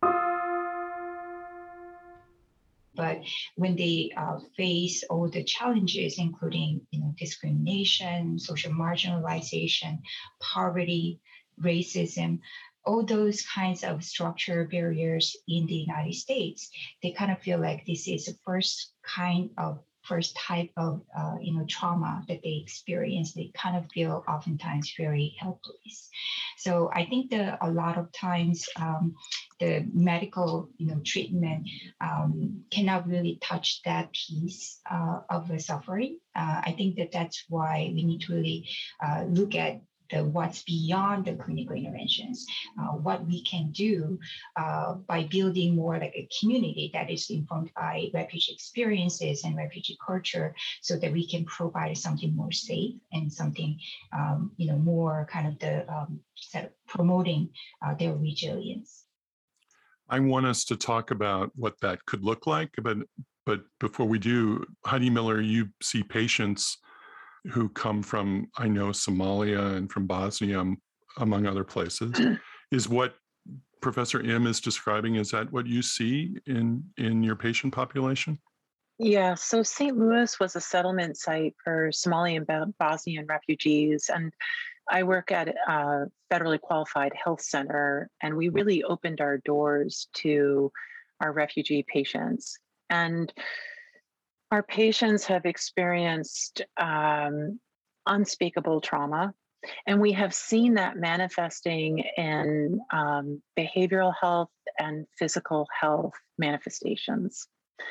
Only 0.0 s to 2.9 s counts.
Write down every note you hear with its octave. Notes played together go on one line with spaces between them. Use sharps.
F4 D#6 E6